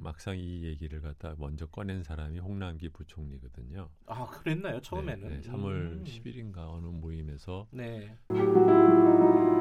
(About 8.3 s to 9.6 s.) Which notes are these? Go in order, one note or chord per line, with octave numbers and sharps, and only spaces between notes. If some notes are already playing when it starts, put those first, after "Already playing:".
Already playing: A2 F#3
G4
F#3 F#4
E4
F4
F#3
D#4
F#3 D#4
F4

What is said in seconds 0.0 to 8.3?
막상 이 얘기를 갖다 먼저 꺼낸 사람이 홍남기 부총리거든요. 아, 그랬나요? 처음에는? 네, 네. 3월 음. 10일인가 어느 모임에서 네.